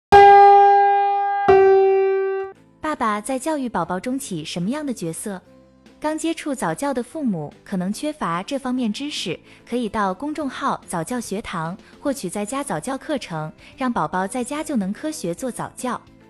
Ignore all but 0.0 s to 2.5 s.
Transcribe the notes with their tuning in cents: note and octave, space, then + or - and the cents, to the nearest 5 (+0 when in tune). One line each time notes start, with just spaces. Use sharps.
G4 +40
G4 -25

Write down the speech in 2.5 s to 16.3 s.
爸爸在教育宝宝中起什么样的角色？刚接触早教的父母可能缺乏这方面知识，可以到公众号早教学堂获取在家早教课程，让宝宝在家就能科学做早教。